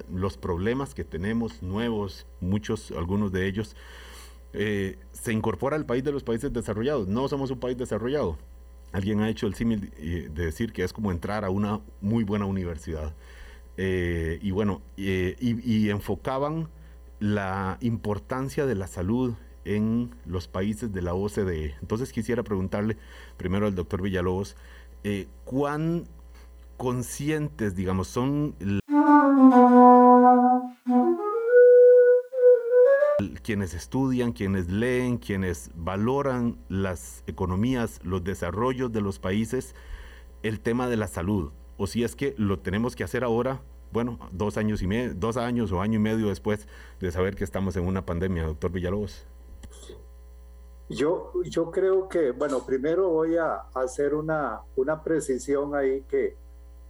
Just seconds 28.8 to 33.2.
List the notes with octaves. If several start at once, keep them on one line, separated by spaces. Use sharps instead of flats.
D4
D#4
D4
C#4
C4
B3
B3
B3
F4
G#4
A#4
B4
C5
B4
A#4
B4
C#5
D5